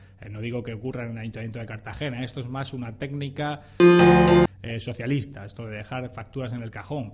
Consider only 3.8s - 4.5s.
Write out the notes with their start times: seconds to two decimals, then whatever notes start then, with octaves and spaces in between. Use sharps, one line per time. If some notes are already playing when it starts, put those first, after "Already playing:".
Already playing: F3
3.99 D2
4.27 F3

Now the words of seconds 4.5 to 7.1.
eh, socialista, esto de dejar facturas en el cajón.